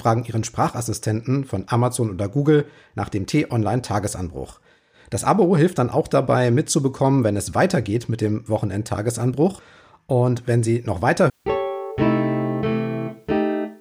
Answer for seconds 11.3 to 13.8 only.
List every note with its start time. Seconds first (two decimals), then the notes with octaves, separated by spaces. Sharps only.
11.46 G4 A4 C#5
11.98 C3 A3 D#4 E4
12.63 C3 E3 A3
13.29 A3 D#4 G4